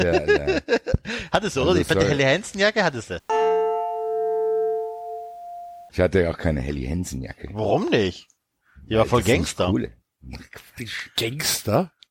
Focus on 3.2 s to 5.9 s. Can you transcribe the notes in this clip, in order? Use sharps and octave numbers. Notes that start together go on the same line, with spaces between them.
A4 F5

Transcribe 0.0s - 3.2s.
Leute, Alter. Hattest du, oder? Also Die fette soll- Helly Hansen Jacke hattest du.